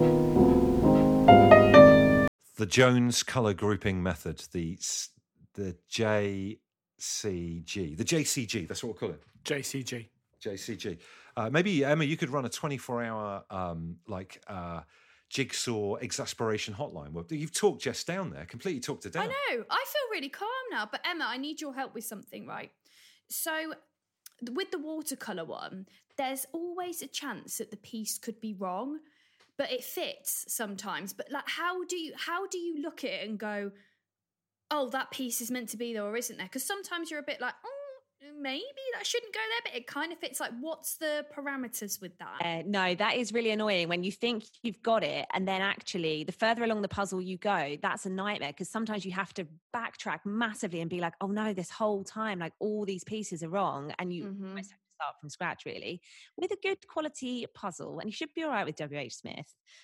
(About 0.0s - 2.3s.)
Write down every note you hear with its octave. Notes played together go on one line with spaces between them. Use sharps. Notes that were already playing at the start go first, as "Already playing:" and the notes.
Already playing: D#3 B3 F4 B4
D2 C3 F3 B3
D#3 G#3 C4 D#4
G#2 G3 B3 F4 B4 F5
D#5
F2 D#3 G#3 D5